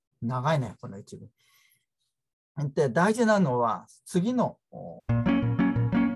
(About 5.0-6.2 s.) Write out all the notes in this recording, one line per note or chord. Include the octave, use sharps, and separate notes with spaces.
A#2
F#3 A#3 C#4
A#2
F#3 A#3 C#4
A#2
F#3 A#3 C#4